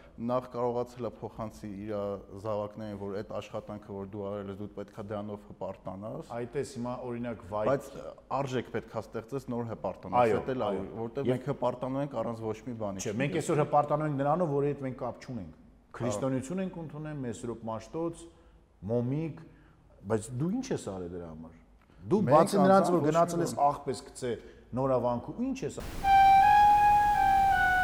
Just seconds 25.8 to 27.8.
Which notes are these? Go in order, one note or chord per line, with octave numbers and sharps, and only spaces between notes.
G5
G#5
G#5
G5
F#5